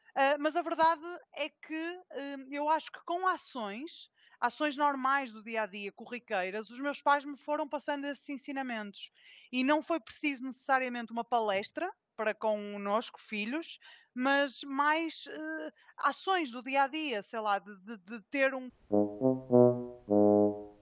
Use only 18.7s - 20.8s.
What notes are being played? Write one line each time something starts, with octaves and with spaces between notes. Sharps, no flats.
G#2
C3
B2
G#2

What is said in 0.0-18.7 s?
Uh, mas a verdade é que uh, eu acho que com ações, ações normais do dia a dia, corriqueiras, os meus pais me foram passando esses ensinamentos. E não foi preciso necessariamente uma palestra, para connosco, filhos, mas mais uh, ações do dia a dia, sei lá, de, de, de, ter um